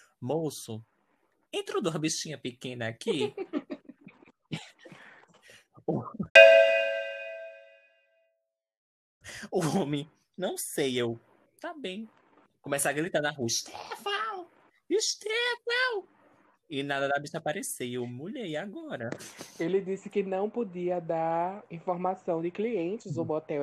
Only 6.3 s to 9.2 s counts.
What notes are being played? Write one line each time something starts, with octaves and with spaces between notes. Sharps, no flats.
C#5 E5 G6 D#7 F7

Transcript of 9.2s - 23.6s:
o homem, não sei, eu. Tá bem. Começa a gritar na rua: Stefan! Stefan! E nada da bicha aparecer. E eu, mulher, e agora? Ele disse que não podia dar informação de clientes do motel.